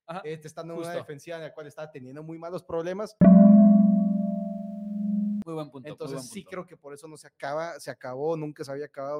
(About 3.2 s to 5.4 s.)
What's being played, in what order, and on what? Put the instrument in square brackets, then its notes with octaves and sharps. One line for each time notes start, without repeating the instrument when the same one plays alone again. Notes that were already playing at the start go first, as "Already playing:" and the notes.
[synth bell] F#3 G#3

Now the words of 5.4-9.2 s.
Muy buen punto. Entonces sí creo que por eso no se acaba, se acabó, nunca se había acabado